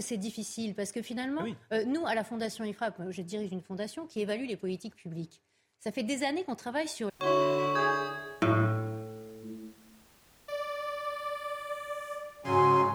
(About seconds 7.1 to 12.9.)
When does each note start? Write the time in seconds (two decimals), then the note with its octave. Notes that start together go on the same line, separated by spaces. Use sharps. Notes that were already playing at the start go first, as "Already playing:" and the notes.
7.21 D3 E4 F#4 C#5 C6 C#6
7.75 G#4 D#6 G6 G#6
8.42 A2
10.48 D5
12.45 G#2 C#3 F#3 G#5 C6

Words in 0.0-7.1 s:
c'est difficile, parce que finalement, ah euh, nous, à la Fondation IFRAP, je dirige une fondation qui évalue les politiques publiques. Ça fait des années qu'on travaille sur